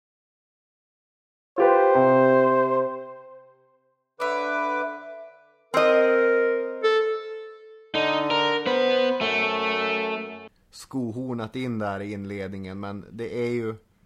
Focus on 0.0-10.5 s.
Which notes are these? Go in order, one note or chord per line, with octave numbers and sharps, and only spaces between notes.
F4 G4 B4 C5
C3
D3 B4 C#5 E5 D6
C4 A#4 D#5
A4
D3 D#4
A#4
B3 B4 C5
F#2 A3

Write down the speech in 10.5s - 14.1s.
skohornat in där i inledningen, men det är ju...